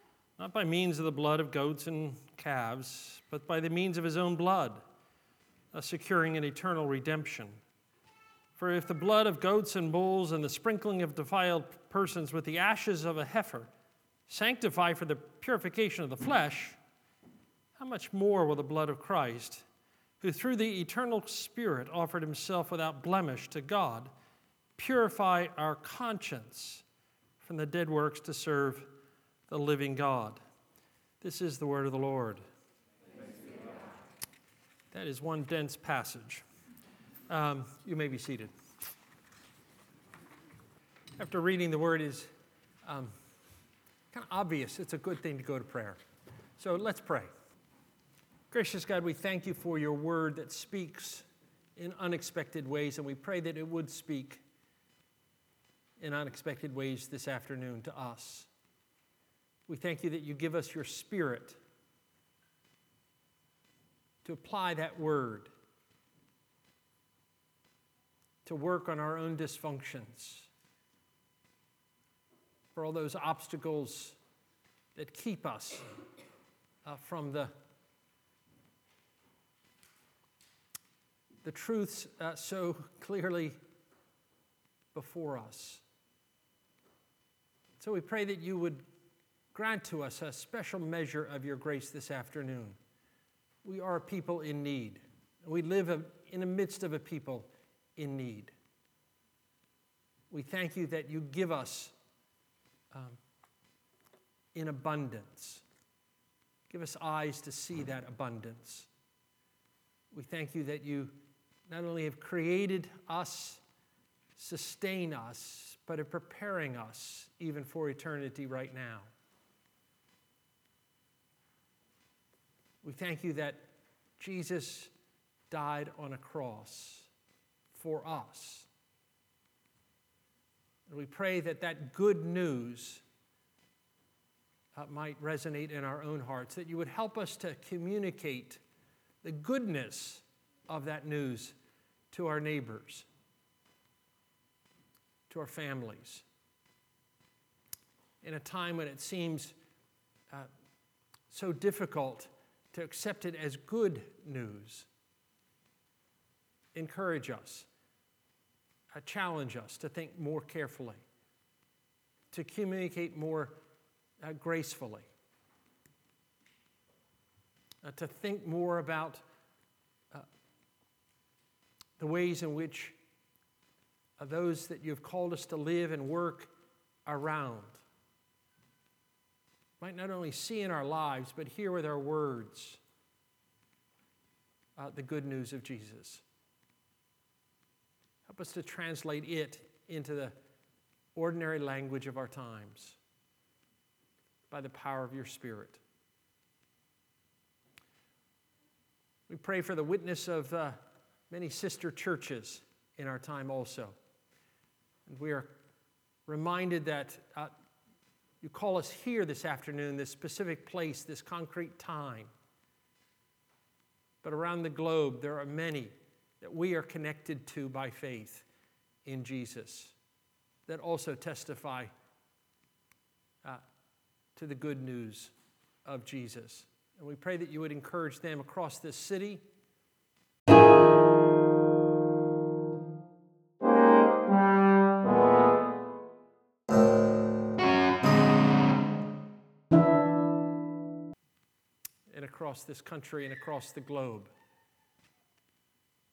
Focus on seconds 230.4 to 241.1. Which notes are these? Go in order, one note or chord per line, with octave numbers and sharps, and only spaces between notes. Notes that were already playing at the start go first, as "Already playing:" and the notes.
D#3 F3 E4 G#4
G#3 A#3 C#4 D#4 G4 C5
G3
E2 A#2 G#3 A3 B3
D2 A2 D#3
C#4 F#4
D3 G#3 C4 D#5
E3 D4 E4 E5